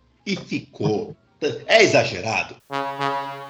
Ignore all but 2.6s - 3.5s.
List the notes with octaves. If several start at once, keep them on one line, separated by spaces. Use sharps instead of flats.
C#3
C#3